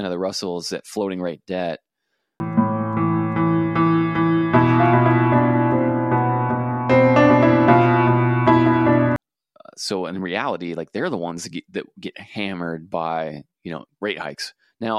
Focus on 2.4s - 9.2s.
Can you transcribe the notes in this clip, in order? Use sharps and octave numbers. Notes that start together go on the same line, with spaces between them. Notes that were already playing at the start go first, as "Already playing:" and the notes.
Already playing: A2 E3
A2
E3
E3
E3
E3
B2 E4
F4
B2
E4
B2 D4
B2 C4
B2 B3
B2
B2 C4
D4
B2
E4
B2 F4
B2
B2 E4
E4
B2 D4